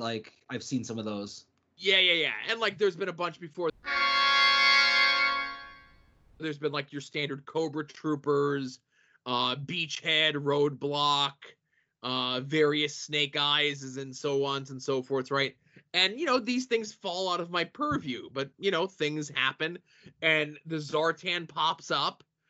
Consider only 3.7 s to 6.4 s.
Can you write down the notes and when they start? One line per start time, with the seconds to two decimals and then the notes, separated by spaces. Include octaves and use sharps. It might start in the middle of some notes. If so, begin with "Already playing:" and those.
3.86 A#3 C#4 F4 C5 C#6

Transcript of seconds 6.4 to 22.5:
there's been like your standard cobra troopers uh beachhead roadblock uh various snake eyes and so on and so forth right and you know these things fall out of my purview but you know things happen and the zartan pops up